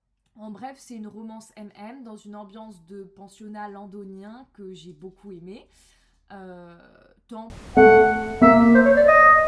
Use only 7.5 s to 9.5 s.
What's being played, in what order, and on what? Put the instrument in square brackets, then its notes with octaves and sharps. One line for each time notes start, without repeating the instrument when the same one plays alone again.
[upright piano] A3 [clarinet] F#5
[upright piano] A#3 [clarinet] E5
[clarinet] C5
C#5
D5
D#5